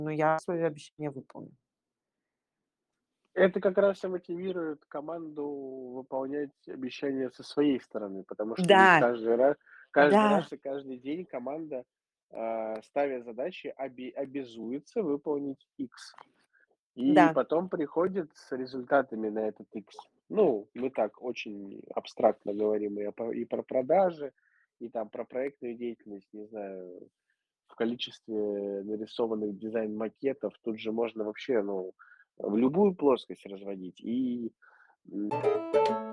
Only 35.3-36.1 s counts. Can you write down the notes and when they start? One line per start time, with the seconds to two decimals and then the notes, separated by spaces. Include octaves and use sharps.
35.31 B2 D3 D#3 A5
35.43 E4 G#4 A4 D#5 F5 G5
35.55 E4
35.73 D2 A4 D5 A5
35.88 A3 A4 C#5